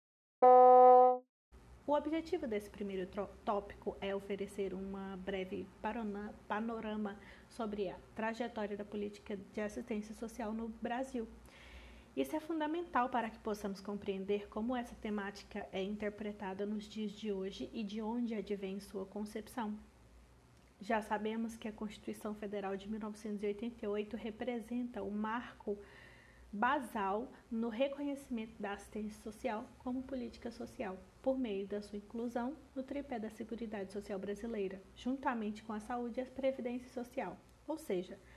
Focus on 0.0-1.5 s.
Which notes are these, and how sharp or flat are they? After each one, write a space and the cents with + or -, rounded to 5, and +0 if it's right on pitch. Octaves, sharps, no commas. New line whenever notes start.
B3 +30